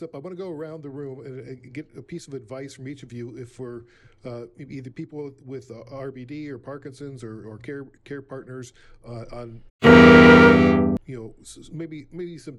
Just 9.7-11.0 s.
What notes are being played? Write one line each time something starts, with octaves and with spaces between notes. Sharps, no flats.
E2 G2 G4 A#4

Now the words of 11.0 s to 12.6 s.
you know maybe maybe some